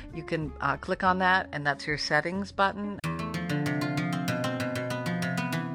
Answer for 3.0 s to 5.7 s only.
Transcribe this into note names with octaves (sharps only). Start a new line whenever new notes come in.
E2
A3
F3
D3
C3
F4
F3
C4
B2
C4
B2
B2
B3
F3
C3
B3
E3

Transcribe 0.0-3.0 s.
you can uh, click on that, and that's your settings button.